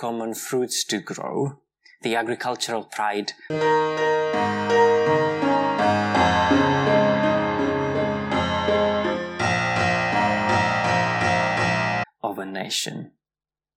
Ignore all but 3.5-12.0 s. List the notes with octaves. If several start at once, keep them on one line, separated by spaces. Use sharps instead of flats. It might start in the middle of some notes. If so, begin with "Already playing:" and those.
Already playing: D#3
A#4
A#4
G#2
A#4
D#3
C#4
G#2
F2
C#3
G#3
D#4
C#3
G#3
F2
G#3
F3
A#1
A#1
G#2
A#1
A#1
A#1
A#1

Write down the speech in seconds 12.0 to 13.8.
of a nation.